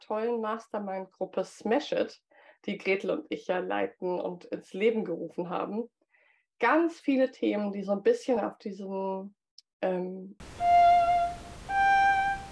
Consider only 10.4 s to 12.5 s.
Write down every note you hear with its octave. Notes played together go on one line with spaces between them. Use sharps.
F5
G5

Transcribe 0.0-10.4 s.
tollen Mastermind-Gruppe Smash It, die Gretel und ich ja leiten und ins Leben gerufen haben, ganz viele Themen, die so ein bisschen auf diesen, ähm,